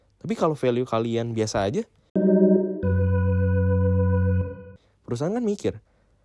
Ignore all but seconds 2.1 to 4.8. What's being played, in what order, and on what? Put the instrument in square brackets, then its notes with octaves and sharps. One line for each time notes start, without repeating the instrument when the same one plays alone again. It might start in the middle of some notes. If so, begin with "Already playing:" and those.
[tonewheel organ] F#3 G3 D#4
F#2 B4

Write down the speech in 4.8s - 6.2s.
perusahaan kan mikir,